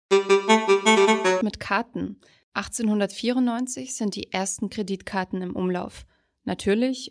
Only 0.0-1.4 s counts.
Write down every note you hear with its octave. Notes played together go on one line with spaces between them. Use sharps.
G3
G3
A3
G3
A3
G3
A3
F#3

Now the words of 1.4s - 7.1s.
mit Karten? 1894 sind die ersten Kreditkarten im Umlauf. Natürlich